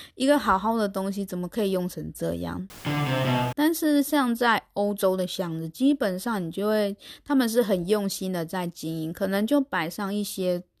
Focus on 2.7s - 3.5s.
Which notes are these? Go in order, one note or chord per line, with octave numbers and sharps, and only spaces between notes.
D3
C3
B2